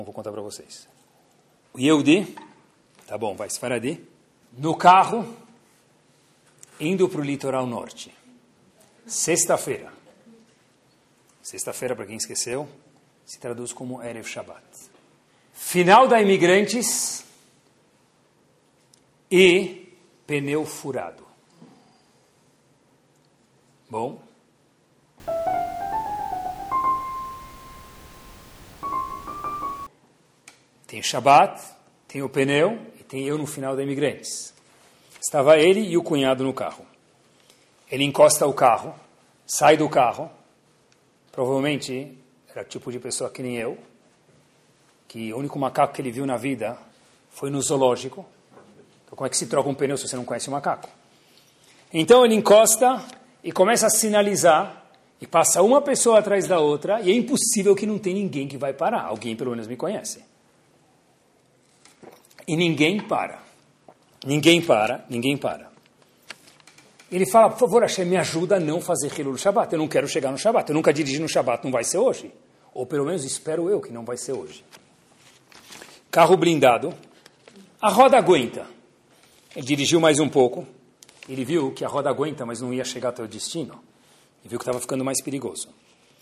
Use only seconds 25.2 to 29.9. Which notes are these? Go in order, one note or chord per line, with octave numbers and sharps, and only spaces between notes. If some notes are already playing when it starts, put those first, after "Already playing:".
E5
F#5
F5
G5
A5
G#5
G5
F#5
F#5
G5
C6
C6
C#6
C6
C#6
D6
D6
C#6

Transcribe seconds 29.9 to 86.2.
tem Shabbat, tem o pneu e tem eu no final da Imigrantes. Estava ele e o cunhado no carro. Ele encosta o carro, sai do carro. Provavelmente era o tipo de pessoa que nem eu, que o único macaco que ele viu na vida foi no zoológico. Então, como é que se troca um pneu se você não conhece o macaco? Então ele encosta e começa a sinalizar e passa uma pessoa atrás da outra e é impossível que não tenha ninguém que vai parar. Alguém pelo menos me conhece. E ninguém para. Ninguém para, ninguém para. Ele fala, por favor, Hashem, me ajuda a não fazer Hilul Shabbat. Eu não quero chegar no Shabbat. Eu nunca dirigi no Shabbat, não vai ser hoje. Ou pelo menos espero eu que não vai ser hoje. Carro blindado. A roda aguenta. Ele dirigiu mais um pouco. Ele viu que a roda aguenta, mas não ia chegar até o destino. E viu que estava ficando mais perigoso.